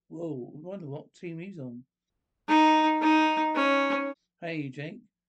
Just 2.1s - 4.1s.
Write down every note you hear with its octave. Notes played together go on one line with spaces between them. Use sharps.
D#4
D#4
C#4